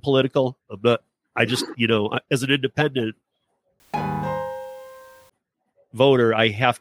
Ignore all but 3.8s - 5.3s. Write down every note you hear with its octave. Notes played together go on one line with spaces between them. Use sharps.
D#2 G#2 G3 B4 G#5
C5 A#5 C6